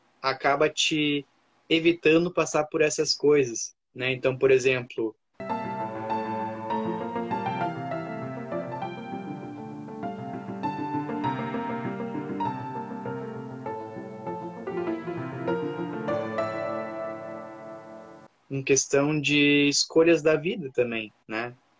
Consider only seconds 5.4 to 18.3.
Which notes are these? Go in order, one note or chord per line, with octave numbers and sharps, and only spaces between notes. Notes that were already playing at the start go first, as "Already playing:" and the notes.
Already playing: C3 G3 E5
A#3 A5
G3
A2
A2
A3 A5
A2
A2
A2
A3 A#5
F3
A#3
A#3
G3 A5
C3 G5
E3 F5
C3
E3 E5
A3
C3
A#3
F3 D5
D5
C3
A5
G3 G5
A#3
G3
D3
A#2
A3
A3
A3
G3 F5
C3
G3
G3
D3 A5
D3
D3
A#3
C3 A#5
A#3
A#3
A#3
G3
A#3
D3
G3
A#5
C3 A5
C3
A#3
A#3
C3 A#4
A3
C3
C3
A2 A4
A2
G3
A2
F3 A4
F3
A#3
G4
F3
F4
A#3 E4
E3
F4
C3
C3
F3 A#4
D3
F3
A3
A2 D5
A2
A2 E5
A2